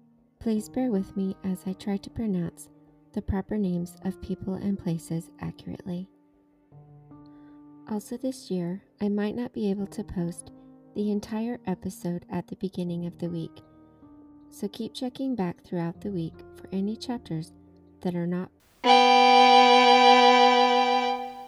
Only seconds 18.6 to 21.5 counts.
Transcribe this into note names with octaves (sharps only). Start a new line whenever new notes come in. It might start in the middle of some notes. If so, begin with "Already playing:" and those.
B3 G5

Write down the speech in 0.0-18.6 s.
please bear with me as I try to pronounce the proper names of people and places accurately. Also, this year, I might not be able to post the entire episode at the beginning of the week, so keep checking back throughout the week for any chapters that are not